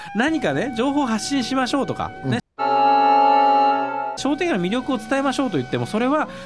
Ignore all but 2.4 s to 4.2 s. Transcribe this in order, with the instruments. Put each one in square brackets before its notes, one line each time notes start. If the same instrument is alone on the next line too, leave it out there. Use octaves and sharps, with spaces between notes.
[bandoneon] C3 C#4 A4 E6 F6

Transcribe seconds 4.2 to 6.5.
商店街の魅力を伝えましょうと言ってもそれは